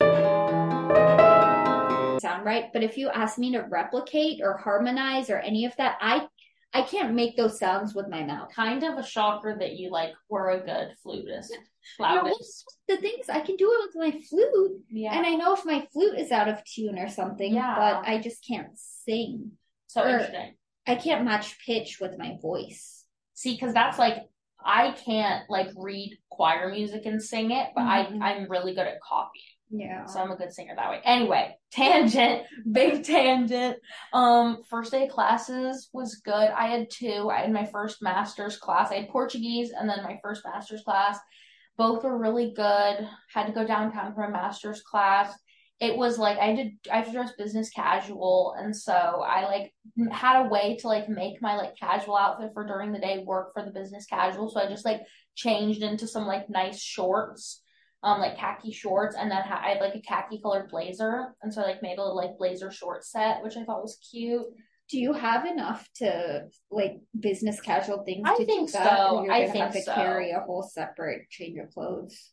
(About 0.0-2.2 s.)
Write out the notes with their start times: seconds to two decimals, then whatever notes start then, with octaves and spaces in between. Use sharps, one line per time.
0.01 E3 D5
0.24 G#3
0.48 E3
0.71 C4
0.90 D5
0.95 E3 D#5
1.18 G#3 E5
1.42 D#4
1.65 C4
1.90 C3